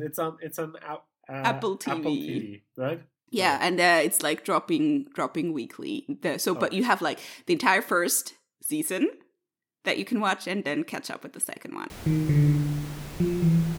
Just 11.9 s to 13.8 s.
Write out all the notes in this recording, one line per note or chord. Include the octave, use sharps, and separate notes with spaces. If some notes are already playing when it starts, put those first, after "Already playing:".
D#3
D3
F3
E3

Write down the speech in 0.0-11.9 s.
It's on it's on uh, Apple TV. Apple TV, right? Yeah, and uh, it's like dropping dropping weekly. The, so, but you have like the entire first season that you can watch, and then catch up with the second one.